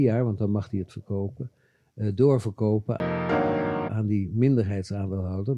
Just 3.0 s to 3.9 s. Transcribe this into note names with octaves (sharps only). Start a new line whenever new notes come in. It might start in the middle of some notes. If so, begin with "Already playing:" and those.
Already playing: F2 C3 F3 A#3 D#4
G#1 G2 D#3 F#3 A#3 F5